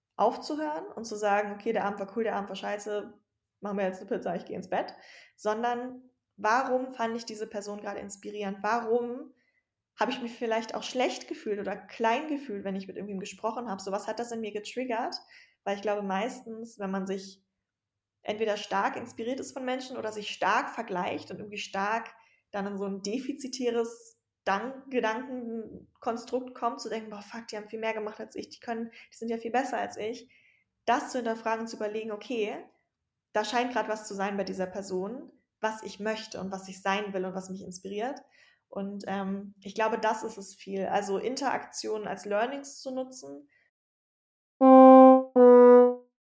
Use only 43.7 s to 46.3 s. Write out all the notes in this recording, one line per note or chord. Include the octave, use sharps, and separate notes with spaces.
C4
B3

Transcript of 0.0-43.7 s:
aufzuhören und zu sagen, okay, der Abend war cool, der Abend war scheiße, machen wir jetzt eine Pizza, ich gehe ins Bett, sondern warum fand ich diese Person gerade inspirierend? Warum habe ich mich vielleicht auch schlecht gefühlt oder klein gefühlt, wenn ich mit irgendjemandem gesprochen habe? So was hat das in mir getriggert? Weil ich glaube meistens, wenn man sich entweder stark inspiriert ist von Menschen oder sich stark vergleicht und irgendwie stark dann in so ein defizitäres Gedankenkonstrukt kommt, zu denken, boah, fuck, die haben viel mehr gemacht als ich, die können, die sind ja viel besser als ich, das zu hinterfragen, zu überlegen, okay, da scheint gerade was zu sein bei dieser Person was ich möchte und was ich sein will und was mich inspiriert. Und ähm, ich glaube, das ist es viel. Also Interaktionen als Learnings zu nutzen